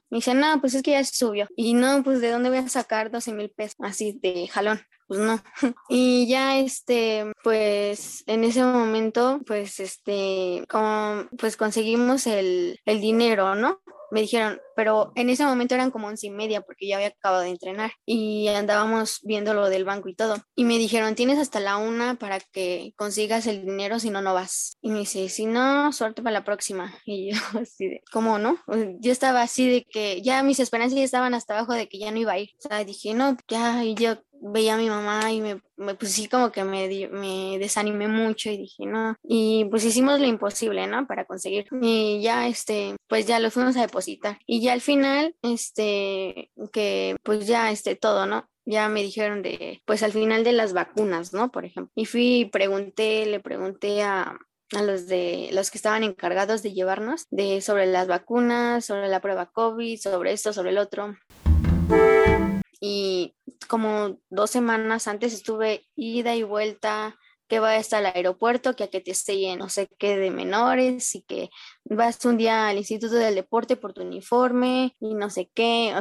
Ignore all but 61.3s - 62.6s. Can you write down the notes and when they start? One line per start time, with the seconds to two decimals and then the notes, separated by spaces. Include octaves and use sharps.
61.46 D#2
61.64 E2 F3
61.90 C4 E4 G4 A4
62.25 G2 F3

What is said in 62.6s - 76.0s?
y como dos semanas antes estuve ida y vuelta que vayas al aeropuerto, que a que te esté no sé qué de menores y que vas un día al Instituto del Deporte por tu uniforme y no sé qué, o